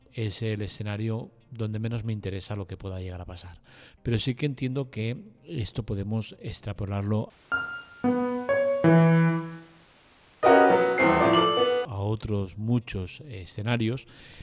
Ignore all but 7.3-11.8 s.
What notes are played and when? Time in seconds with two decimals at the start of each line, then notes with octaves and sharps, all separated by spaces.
7.52 F6
8.04 B3
8.49 C#5
8.84 E3
10.43 C#4 F#4 G4 A#4 B4 D#5
10.69 F#3 B3
10.98 D#1 E2 C4 C7
11.20 A2 F3 D5
11.33 A4 D6 F#7
11.57 B3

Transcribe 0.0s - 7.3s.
es el escenario donde menos me interesa lo que pueda llegar a pasar. Pero sí que entiendo que esto podemos extrapolarlo